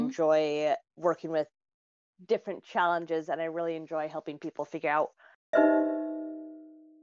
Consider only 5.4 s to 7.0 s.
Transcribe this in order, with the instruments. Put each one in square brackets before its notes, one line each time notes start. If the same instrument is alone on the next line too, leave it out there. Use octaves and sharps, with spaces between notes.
[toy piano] D#4 G4 B4 C5 D#5 E5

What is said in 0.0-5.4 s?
enjoy working with different challenges, and I really enjoy helping people figure out